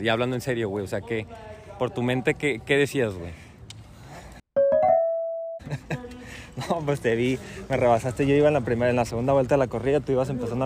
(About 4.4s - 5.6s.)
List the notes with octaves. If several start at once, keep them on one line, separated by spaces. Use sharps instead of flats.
C#5
D#5
F#5
E5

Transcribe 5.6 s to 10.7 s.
No, pues te vi, me rebasaste. Yo iba en la primera, en la segunda vuelta de la corrida, tú ibas empezando